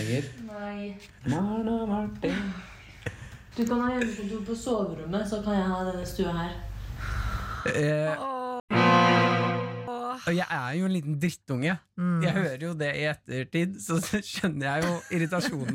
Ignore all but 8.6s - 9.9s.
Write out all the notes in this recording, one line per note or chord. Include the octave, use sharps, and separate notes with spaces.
A#2 F3 B3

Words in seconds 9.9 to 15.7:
og jeg er jo en liten drittunge. Jeg hører jo det i ettertid, så skjønner jeg jo irritasjonen